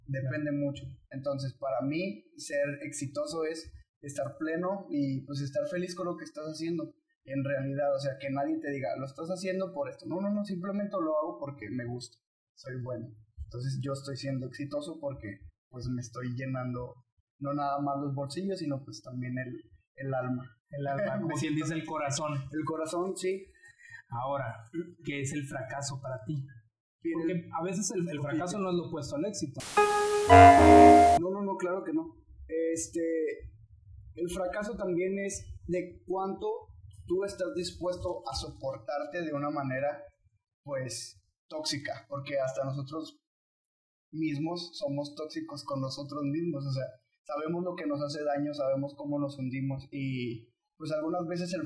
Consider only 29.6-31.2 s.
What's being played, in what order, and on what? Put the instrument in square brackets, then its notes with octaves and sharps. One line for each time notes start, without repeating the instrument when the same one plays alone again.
[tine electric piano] G#4 G#5 D#6
[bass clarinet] F#2 [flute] F5 [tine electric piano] B5
[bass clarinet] E2 [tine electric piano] D#4 [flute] F5